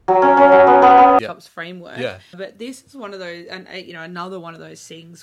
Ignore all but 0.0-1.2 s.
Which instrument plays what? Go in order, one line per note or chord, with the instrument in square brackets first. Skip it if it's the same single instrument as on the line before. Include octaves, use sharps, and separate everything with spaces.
[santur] F#3
C#4
C#4
F#3
B3
B3
B3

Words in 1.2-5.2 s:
Yeah. Cups framework. Yeah. But this is one of those, and uh, you know, another one of those things